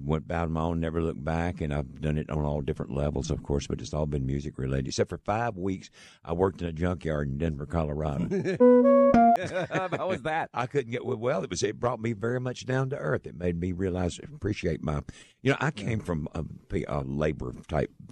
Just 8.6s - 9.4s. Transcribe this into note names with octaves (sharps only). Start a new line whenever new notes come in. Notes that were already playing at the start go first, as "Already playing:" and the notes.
Already playing: B3 B4
C#5
A#3 F5